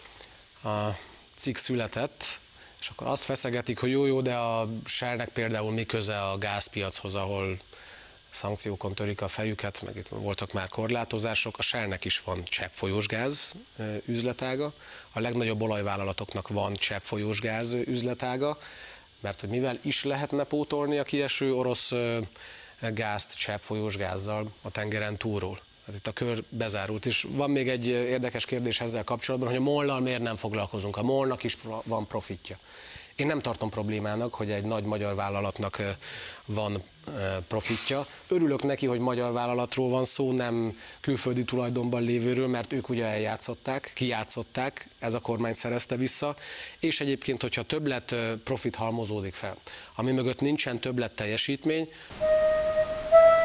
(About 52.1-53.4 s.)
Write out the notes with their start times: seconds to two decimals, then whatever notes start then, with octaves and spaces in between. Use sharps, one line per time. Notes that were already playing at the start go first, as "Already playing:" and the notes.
52.21 D#5
53.11 E5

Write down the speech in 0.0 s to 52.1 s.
a cikk született, és akkor azt feszegetik, hogy jó-jó, de a Shellnek például mi köze a gázpiachoz, ahol szankciókon törik a fejüket, meg itt voltak már korlátozások. A Shellnek is van cseppfolyós gáz üzletága, a legnagyobb olajvállalatoknak van cseppfolyós gáz üzletága, mert hogy mivel is lehetne pótolni a kieső orosz gázt cseppfolyós gázzal a tengeren túlról. Hát itt a kör bezárult, és van még egy érdekes kérdés ezzel kapcsolatban, hogy a mollal miért nem foglalkozunk. A molnak is van profitja. Én nem tartom problémának, hogy egy nagy magyar vállalatnak van profitja. Örülök neki, hogy magyar vállalatról van szó, nem külföldi tulajdonban lévőről, mert ők ugye eljátszották, kijátszották, ez a kormány szerezte vissza, és egyébként, hogyha többlet profit halmozódik fel, ami mögött nincsen többlet teljesítmény,